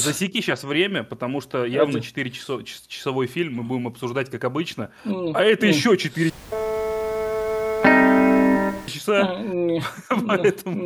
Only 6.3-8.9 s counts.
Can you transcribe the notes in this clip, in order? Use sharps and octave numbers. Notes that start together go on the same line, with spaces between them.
A3
G3 C4 D#4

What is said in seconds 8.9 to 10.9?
часа, не, поэтому